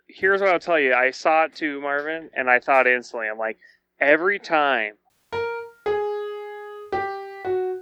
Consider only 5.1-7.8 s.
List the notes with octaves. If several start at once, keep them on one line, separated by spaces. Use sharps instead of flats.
A#4
G#4
G4
F#4